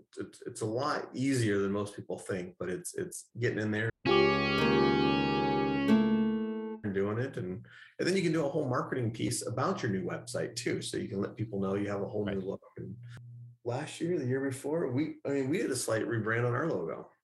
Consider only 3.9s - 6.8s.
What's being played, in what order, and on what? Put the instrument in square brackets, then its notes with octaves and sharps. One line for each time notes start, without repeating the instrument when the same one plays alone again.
[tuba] C#2 [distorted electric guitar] C#4 [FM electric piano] F4 G4 D6
[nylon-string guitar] D#3 A#3
A3 A#3 E4